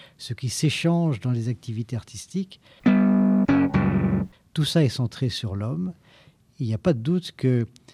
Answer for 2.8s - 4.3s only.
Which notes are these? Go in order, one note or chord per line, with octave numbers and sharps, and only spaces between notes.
G3 B3
F#1 F#2 C#4
C#2 F#2 A#2 G3